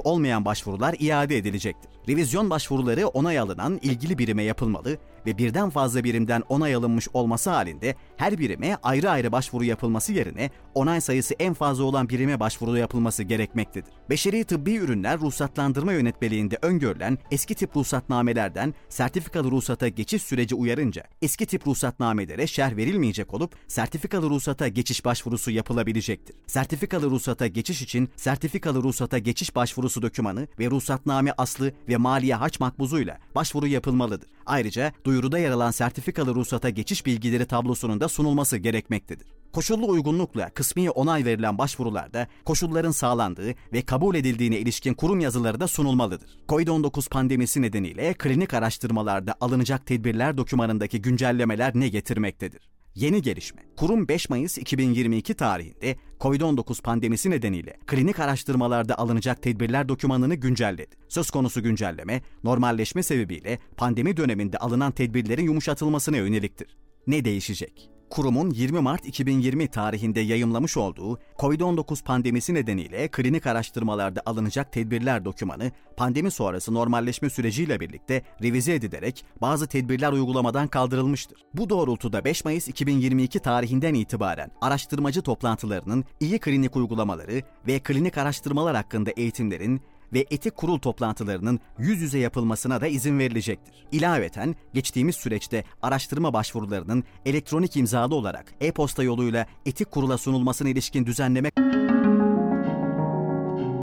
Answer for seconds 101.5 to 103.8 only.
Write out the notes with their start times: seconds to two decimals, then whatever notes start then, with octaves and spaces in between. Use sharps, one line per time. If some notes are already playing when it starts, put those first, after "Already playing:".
101.57 C4 C#4
101.73 G#3 C4
101.89 A#3 C#4
102.04 G#3 G#4
102.20 G#4
102.36 F3
102.51 C#4
102.67 D#3
102.83 C#4
102.98 D#3
103.13 F#3
103.29 C#4
103.45 F#3
103.61 C3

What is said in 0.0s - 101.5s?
olmayan başvurular iade edilecektir. Revizyon başvuruları onay alınan ilgili birime yapılmalı ve birden fazla birimden onay alınmış olması halinde her birime ayrı ayrı başvuru yapılması yerine onay sayısı en fazla olan birime başvuru yapılması gerekmektedir. Beşeri tıbbi ürünler ruhsatlandırma yönetmeliğinde öngörülen eski tip ruhsatnamelerden sertifikalı ruhsata geçiş süreci uyarınca eski tip ruhsatnamelere şerh verilmeyecek olup sertifikalı ruhsata geçiş başvurusu yapılabilecektir. Sertifikalı ruhsata geçiş için sertifikalı ruhsata geçiş başvurusu dokümanı ve ruhsatname aslı ve maliye haç makbuzuyla başvuru yapılmalıdır. Ayrıca duyuruda yer alan sertifikalı ruhsata geçiş bilgileri tablosunun da sunulması gerekmektedir. Koşullu uygunlukla kısmi onay verilen başvurularda koşulların sağlandığı ve kabul edildiğine ilişkin kurum yazıları da sunulmalıdır. Covid-19 pandemisi nedeniyle klinik araştırmalarda alınacak tedbirler dokümanındaki güncellemeler ne getirmektedir? Yeni gelişme. Kurum 5 Mayıs 2022 tarihinde COVID-19 pandemisi nedeniyle klinik araştırmalarda alınacak tedbirler dokümanını güncelledi. Söz konusu güncelleme, normalleşme sebebiyle pandemi döneminde alınan tedbirlerin yumuşatılmasına yöneliktir. Ne değişecek? Kurumun 20 Mart 2020 tarihinde yayımlamış olduğu COVID-19 pandemisi nedeniyle klinik araştırmalarda alınacak tedbirler dokümanı pandemi sonrası normalleşme süreciyle birlikte revize edilerek bazı tedbirler uygulamadan kaldırılmıştır. Bu doğrultuda 5 Mayıs 2022 tarihinden itibaren araştırmacı toplantılarının iyi klinik uygulamaları ve klinik araştırmalar hakkında eğitimlerin ve etik kurul toplantılarının yüz yüze yapılmasına da izin verilecektir. İlaveten geçtiğimiz süreçte araştırma başvurularının elektronik imzalı olarak e-posta yoluyla etik kurula sunulmasına ilişkin düzenleme